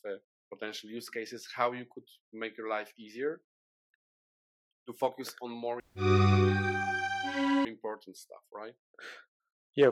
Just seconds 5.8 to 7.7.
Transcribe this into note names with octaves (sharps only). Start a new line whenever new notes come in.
G2 F#4 D6 D#6
G5 G6
C#4 B5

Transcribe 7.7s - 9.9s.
important stuff, right? Yeah,